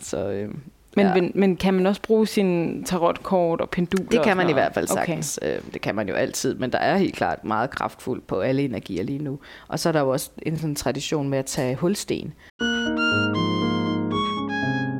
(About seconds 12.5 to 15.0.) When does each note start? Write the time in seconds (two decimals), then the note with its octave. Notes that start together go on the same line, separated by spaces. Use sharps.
12.61 A#3 F#6
12.86 D#4
12.98 F6
13.11 G#2
13.36 F3 C6
13.62 A#3
13.87 D#4
14.12 G#3 C#6
14.37 C#4
14.50 G#5
14.62 C3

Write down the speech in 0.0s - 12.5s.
Så, øh, men, ja. men, men kan man også bruge sin tarotkort og penduler? Det kan man i hvert fald sagtens. Okay. Det kan man jo altid, men der er helt klart meget kraftfuldt på alle energier lige nu. Og så er der jo også en sådan tradition med at tage hulsten.